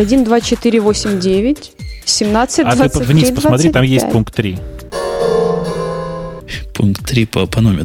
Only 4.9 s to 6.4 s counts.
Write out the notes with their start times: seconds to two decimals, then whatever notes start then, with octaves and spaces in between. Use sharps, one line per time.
4.92 G#3 A#3 C#4 D#4 F4 F#4
5.19 G2 D#3 F3 A3 A#3
5.65 C3 E3 G#3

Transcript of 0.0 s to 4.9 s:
1, 2, 4, 8, 9, 17, а 23, ты вниз посмотри, 25. там есть пункт 3.